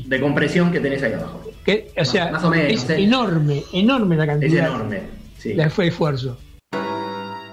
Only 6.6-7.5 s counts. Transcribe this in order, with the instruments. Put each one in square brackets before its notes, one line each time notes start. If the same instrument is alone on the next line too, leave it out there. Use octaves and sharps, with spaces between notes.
[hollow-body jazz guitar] G#2 G3 [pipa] C#4 B4 [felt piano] E4 F6 [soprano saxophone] A#5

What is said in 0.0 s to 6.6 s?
De compresión que tenés ahí abajo. Que, o sea, Más o menos, es sí. enorme, enorme la Es cantidad. enorme. Sí. Le fue esfuerzo.